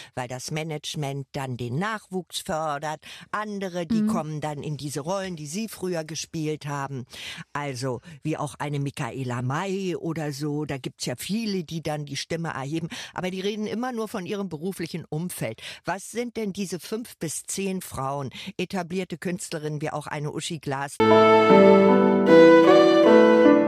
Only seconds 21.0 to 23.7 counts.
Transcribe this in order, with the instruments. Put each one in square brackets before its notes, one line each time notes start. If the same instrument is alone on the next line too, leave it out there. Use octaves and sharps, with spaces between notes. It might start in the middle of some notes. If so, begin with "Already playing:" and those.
Already playing: [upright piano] A2 [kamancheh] A4
[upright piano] E4
G3
B3
[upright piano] E3 [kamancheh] B4
[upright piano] F#4 [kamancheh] D5
[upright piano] A3 [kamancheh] B4
[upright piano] D4